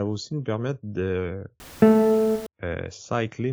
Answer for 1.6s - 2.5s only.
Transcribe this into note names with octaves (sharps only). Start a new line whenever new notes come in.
A3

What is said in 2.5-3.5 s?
euh, cycler